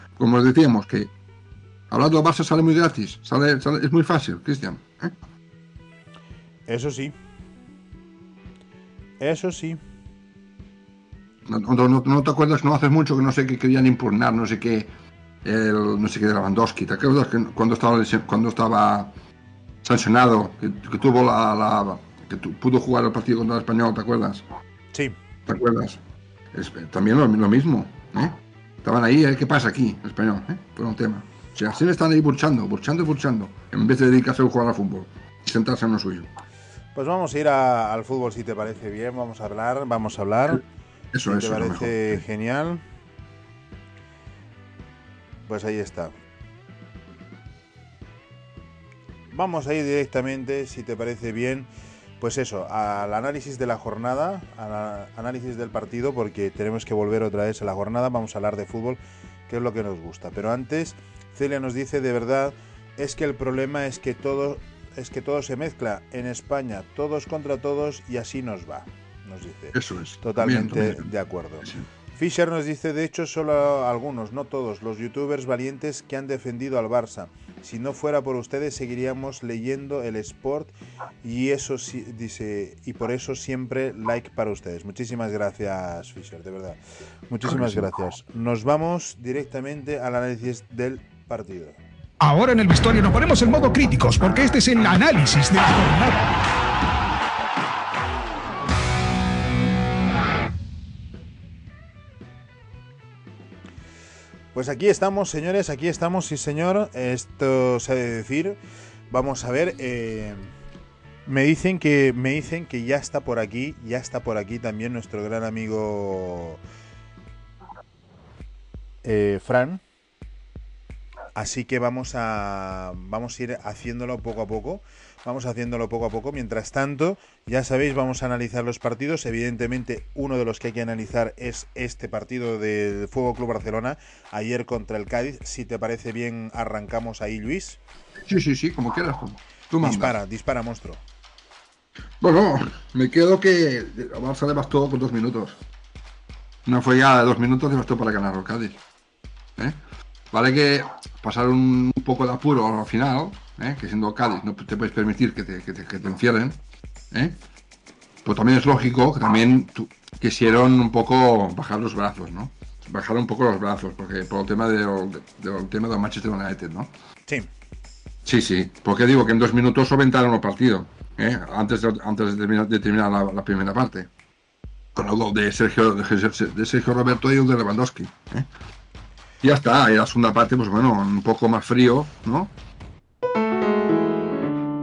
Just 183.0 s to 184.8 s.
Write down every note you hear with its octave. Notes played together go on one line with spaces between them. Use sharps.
B4
A3 A4
F#4
G#3 G#4
E3 E4
C#4
D3 D4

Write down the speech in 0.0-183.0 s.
Como decíamos, que hablando del Barça sale muy gratis, sale, es muy fácil, Cristian. ¿eh? Eso sí. Eso sí. No, no, te acuerdas, no haces mucho que no sé qué querían impugnar, no sé qué, el, no sé qué de Lewandowski. ¿Te acuerdas que cuando estaba, cuando estaba sancionado, que, tuvo la, la que pudo jugar el partido contra el español, ¿te acuerdas? Sí. ¿Te acuerdas? también lo, mismo, ¿eh? Estaban ahí, ¿eh? ¿qué pasa aquí? El español, ¿eh? Fue un tema. O sea, siempre están ahí burchando, burchando y burchando, en vez de dedicarse a jugar al fútbol y sentarse en lo suyo. Pues vamos a ir al fútbol si te parece bien, vamos a hablar, vamos a hablar. Eso, eso. ¿Te parece genial? Pues ahí está. Vamos a ir directamente, si te parece bien, pues eso, al análisis de la jornada, al análisis del partido, porque tenemos que volver otra vez a la jornada, vamos a hablar de fútbol, que es lo que nos gusta. Pero antes, Celia nos dice de verdad es que el problema es que todo es que todo se mezcla en España, todos contra todos y así nos va, nos dice. Eso es. Totalmente de acuerdo. Fisher nos dice, de hecho, solo algunos, no todos, los youtubers valientes que han defendido al Barça. Si no fuera por ustedes, seguiríamos leyendo el Sport y eso sí, dice, y por eso siempre like para ustedes. Muchísimas gracias, Fisher, de verdad. Muchísimas gracias. Nos vamos directamente al análisis del partido. Ahora en el vestuario nos ponemos en modo críticos porque este es el análisis de la jornada. Pues aquí estamos, señores, aquí estamos, sí señor. Esto se debe decir. Vamos a ver. Eh, me dicen que me dicen que ya está por aquí, ya está por aquí también nuestro gran amigo eh, Fran. Así que vamos a vamos a ir haciéndolo poco a poco. Vamos haciéndolo poco a poco. Mientras tanto, ya sabéis, vamos a analizar los partidos. Evidentemente, uno de los que hay que analizar es este partido del Fuego Club Barcelona, ayer contra el Cádiz. Si te parece bien, arrancamos ahí, Luis. Sí, sí, sí, como quieras. Tú dispara, dispara, monstruo. Bueno, me quedo que Barça le bastó por dos minutos. Una ya de dos minutos le bastó para ganar el Cádiz. ¿Eh? Vale que pasaron un poco de apuro al final, ¿eh? que siendo Cádiz no te puedes permitir que te, que te, que te encierren, ¿eh? pero también es lógico que también quisieron un poco bajar los brazos, ¿no? Bajar un poco los brazos, porque por el tema del, de, tema de Manchester United, ¿no? Sí. Sí, sí, porque digo que en dos minutos solventaron el partido, ¿eh? antes, de, antes de terminar, la, primera parte. Con el gol de Sergio, de Sergio Roberto y el de Lewandowski. ¿eh? Y ya está, y la segunda parte, pues bueno, un poco más frío, ¿no?